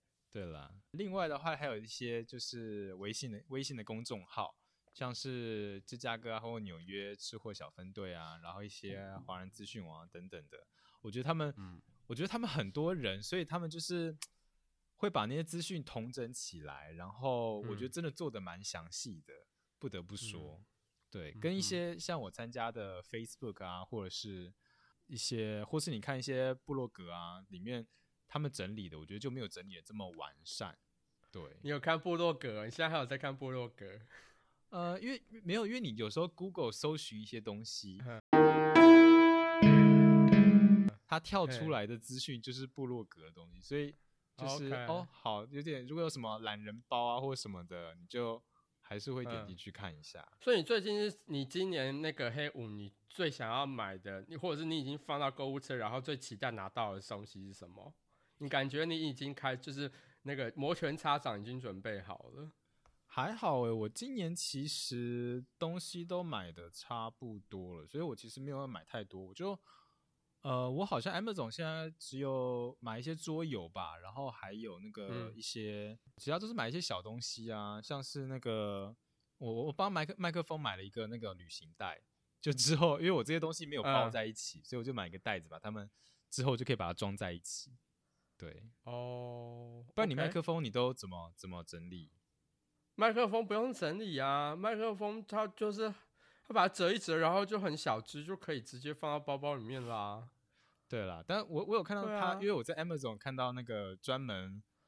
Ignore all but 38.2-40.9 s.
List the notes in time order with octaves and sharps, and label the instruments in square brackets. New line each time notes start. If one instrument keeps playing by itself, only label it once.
[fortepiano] D#3
E4
[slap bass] D3 G#3
G3 G#3